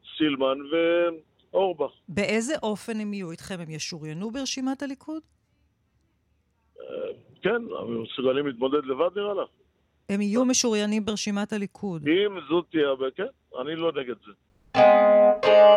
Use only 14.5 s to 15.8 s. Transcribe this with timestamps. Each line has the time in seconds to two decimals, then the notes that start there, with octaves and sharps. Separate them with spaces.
14.75 G#3 B3 C4
15.43 G#3 D4 D#4 C5